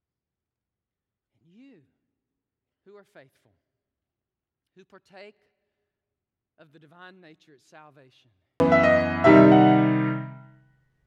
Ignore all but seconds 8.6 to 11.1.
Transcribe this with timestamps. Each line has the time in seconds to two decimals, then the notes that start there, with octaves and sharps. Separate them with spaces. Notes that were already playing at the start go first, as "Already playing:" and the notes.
Already playing: F#2 E3 B3
8.72 E5
8.83 D#5
9.24 C3 D#3 G3 D#4 E5
9.52 F#5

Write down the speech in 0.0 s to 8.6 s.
And you, who are faithful, who partake of the divine nature at salvation.